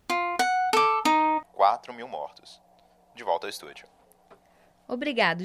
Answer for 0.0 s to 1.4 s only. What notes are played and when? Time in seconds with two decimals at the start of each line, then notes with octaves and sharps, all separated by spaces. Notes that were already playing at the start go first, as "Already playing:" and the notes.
0.10 F4
0.39 F#5
0.73 A4 D6
1.05 D#4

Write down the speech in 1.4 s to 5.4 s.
4 mil mortos. De volta ao estúdio. Obrigado,